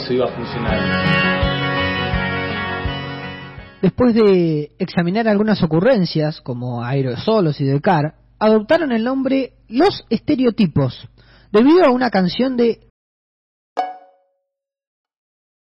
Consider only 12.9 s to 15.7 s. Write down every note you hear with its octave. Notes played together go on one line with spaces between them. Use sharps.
C#5 F#5